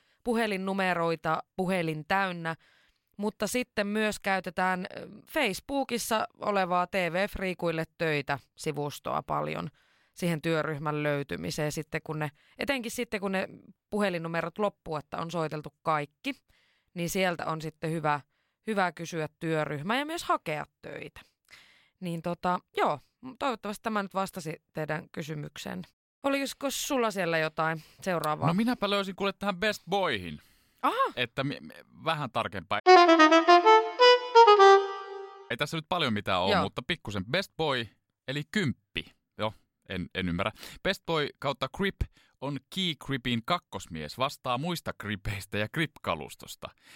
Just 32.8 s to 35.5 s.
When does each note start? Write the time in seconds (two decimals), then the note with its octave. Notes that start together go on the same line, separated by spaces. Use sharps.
32.88 F#4
32.96 F4
33.08 E4
33.19 D#4
33.32 E4
33.49 F4
33.66 A4
34.01 B4
34.36 A#4
34.47 G#4
34.59 G4